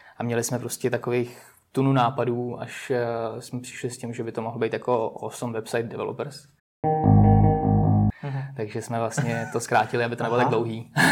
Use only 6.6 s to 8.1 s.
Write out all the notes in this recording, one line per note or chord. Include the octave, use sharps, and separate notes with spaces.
D#3
G#1
D#3
D#3
G#1
G#1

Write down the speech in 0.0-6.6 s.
A měli jsme prostě takových tunu nápadů, až uh, jsme přišli s tím, že by to mohlo být jako awesome website developers.